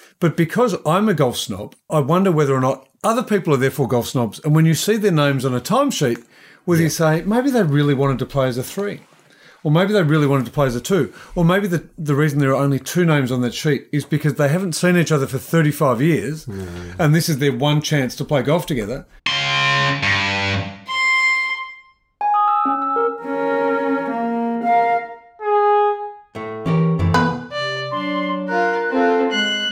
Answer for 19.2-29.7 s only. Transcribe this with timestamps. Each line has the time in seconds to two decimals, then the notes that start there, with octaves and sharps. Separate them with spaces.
19.27 C#3 C6
20.03 G2
20.87 C6
22.21 G#5
22.34 D#6
22.48 E6
22.65 C#4
22.82 E6
22.96 A#4
23.22 C#4 A#4
24.10 A#3
24.64 A#4 F5
25.42 G#4
26.35 A2 A3
26.66 E3 C#4 G4 A#4
26.99 C2 F#2 E3 A3
27.14 B3 B4
27.52 C3 D5
27.91 F#3 D4 C6
28.48 F4 A#4 F#6
28.91 C4 F4 A4
29.32 G#3 F#6 C7